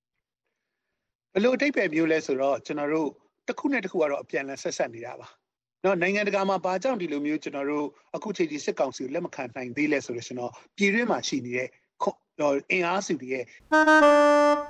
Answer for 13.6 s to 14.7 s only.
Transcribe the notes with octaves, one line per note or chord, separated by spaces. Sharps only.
D#4
D#4
D4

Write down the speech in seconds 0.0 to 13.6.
ဘယ်လိုအတိတ်ပဲမျိုးလဲဆိုတော့ကျွန်တော်တို့တစ်ခုနဲ့တစ်ခုကတော့အပြန်အလှန်ဆက်ဆက်နေတာပါနော်နိုင်ငံတကာမှာဘာကြောင့်ဒီလိုမျိုးကျွန်တော်တို့အခုချိန်ဒီစစ်ကောင်စီကိုလက်မခံနိုင်သေးလဲဆိုလို့ရှင်တော့ပြည်တွင်းမှာရှိနေတဲ့အင်အားစုတွေရဲ့